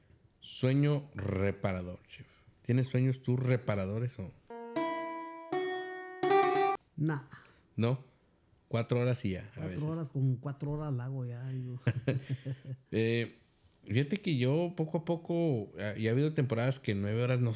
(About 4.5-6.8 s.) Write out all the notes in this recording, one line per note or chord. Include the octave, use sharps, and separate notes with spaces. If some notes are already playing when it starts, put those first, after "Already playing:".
Already playing: A#3
E4
F#4
F#4
G4
F#4
G4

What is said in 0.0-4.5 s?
sueño reparador, chef. ¿Tienes sueños tú reparadores o...?